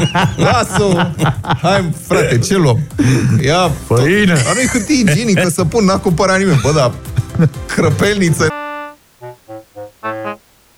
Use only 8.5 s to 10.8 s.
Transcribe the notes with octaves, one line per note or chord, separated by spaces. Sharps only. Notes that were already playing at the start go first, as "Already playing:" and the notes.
Already playing: D4
B2
A2
G#2
A2 A3
G#3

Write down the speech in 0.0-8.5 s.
Lasă-o! Hai, frate, ce luăm? Ia, Făină. Dar nu-i hârtie igienică să pun, n-a cumpărat nimeni. Bă, da, crăpelniță,